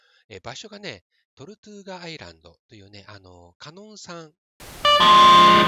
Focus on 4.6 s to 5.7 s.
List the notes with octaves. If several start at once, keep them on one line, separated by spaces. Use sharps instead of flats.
D5
F3 G#3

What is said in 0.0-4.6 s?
えー、場所がね、トルトゥーガアイランドというね、あの、カノンさん